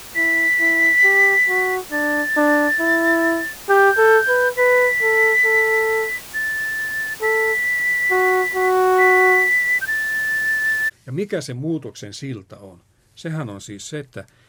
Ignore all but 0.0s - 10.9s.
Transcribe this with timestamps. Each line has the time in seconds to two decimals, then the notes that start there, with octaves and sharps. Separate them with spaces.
0.15 E4 B6
0.60 E4
1.04 G4
1.48 F#4
1.91 D4 A6
2.37 D4
2.80 E4
3.69 G4 G6
3.98 A4
4.28 B4
4.57 B4 B6
5.02 A4
5.45 A4
6.34 A6
7.21 A4 B6
8.11 F#4
8.55 F#4
8.98 B6
9.81 G6
9.87 A6